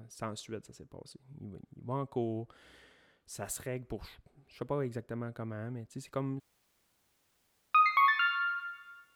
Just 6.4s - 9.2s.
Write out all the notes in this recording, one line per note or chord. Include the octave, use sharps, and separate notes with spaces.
D#6
C7
C#6
A6
F6